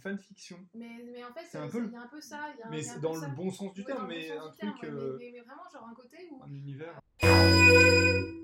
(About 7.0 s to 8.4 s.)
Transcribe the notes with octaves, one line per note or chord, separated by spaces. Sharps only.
F#2 E4 B4 D#7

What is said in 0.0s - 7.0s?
fanfiction. Mais, mais en fait, C'est un euh, peu il y a un peu ça. il y a un- Mais il y a un c'est peu dans ça. le bon sens du terme, bon mais un terme, truc, euh, mais, vraiment, genre un côté où un univers.